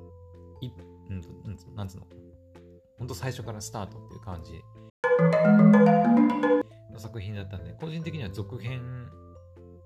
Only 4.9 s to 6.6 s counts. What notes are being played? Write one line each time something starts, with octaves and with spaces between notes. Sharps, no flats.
B4
E3
D#5
G#3
E3
B4
F5
A#3
D4
B5
B4